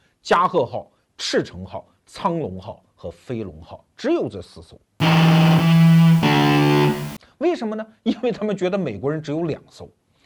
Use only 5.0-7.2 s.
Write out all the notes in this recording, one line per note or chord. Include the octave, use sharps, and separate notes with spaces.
E3 D#4
E3
D3 A3